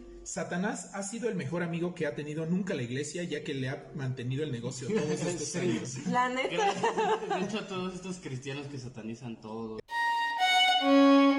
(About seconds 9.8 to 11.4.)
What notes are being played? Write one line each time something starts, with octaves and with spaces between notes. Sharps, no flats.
A#5
F#5
C#4